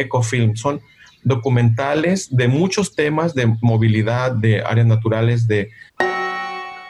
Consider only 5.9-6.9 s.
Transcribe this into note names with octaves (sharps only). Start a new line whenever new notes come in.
F#3 F#5 G5 C#6 E6 A#6